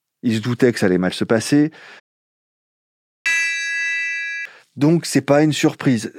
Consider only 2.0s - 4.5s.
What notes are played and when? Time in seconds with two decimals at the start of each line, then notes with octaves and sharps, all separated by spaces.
3.26 G#6 B6 D7 E7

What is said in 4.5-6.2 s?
Donc, c'est pas une surprise.